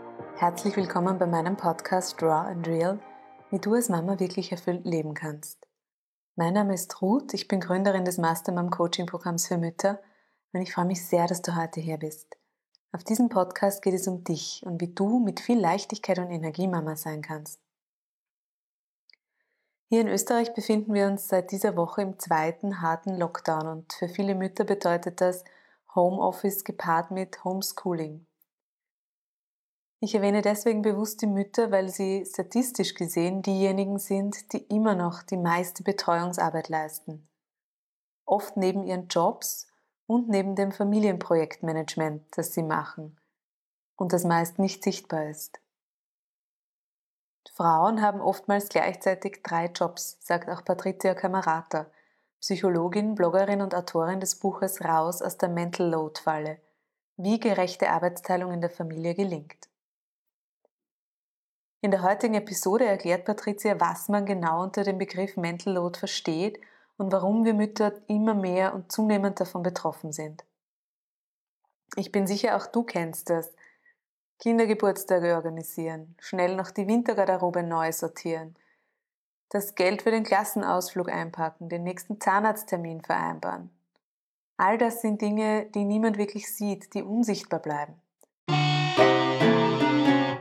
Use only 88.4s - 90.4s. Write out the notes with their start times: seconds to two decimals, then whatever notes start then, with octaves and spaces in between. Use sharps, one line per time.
88.49 D3 F4 F#5
88.97 C3 E4 G4 C5 D#5 E5 F#5
89.40 E3 A#3 E4 A4 E5
89.80 D4
90.05 C#4 F#4